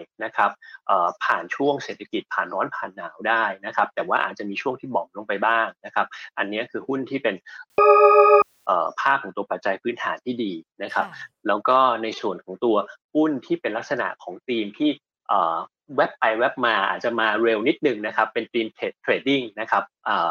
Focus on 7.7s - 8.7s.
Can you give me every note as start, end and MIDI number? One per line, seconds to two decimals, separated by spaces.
7.78 8.42 68
7.78 8.42 74
7.78 8.42 87